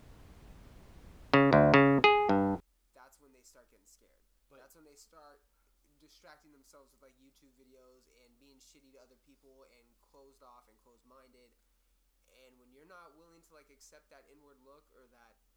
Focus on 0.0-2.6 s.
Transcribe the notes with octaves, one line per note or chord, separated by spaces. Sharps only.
C#3
D2
C#3
G#4
G2